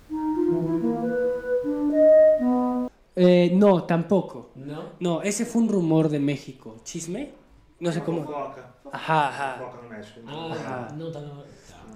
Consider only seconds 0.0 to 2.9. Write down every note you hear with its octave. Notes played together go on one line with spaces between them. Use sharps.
D#4
F4
E3
E4
A#3
B4
D4
D#5
B3